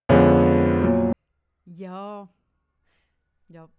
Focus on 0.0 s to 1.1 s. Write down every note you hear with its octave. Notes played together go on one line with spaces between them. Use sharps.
F2 D3 F3 G#3 B3 C#4
A#2 F#3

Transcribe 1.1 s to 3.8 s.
Ja. Ja.